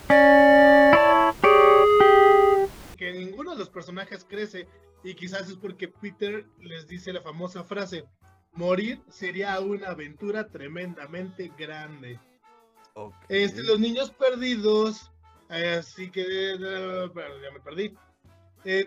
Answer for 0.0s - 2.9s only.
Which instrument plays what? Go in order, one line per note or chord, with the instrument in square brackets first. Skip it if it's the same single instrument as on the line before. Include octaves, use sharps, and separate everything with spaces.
[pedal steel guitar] C#4 [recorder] D5
[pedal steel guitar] E4 C#5 A5
[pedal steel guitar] G4 C#5 D5 [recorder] G#4
[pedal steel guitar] G4